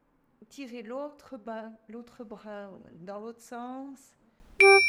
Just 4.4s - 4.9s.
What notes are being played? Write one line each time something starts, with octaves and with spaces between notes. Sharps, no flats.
G4 D7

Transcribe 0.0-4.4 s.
tirer l'autre bras, l'autre bras dans l'autre sens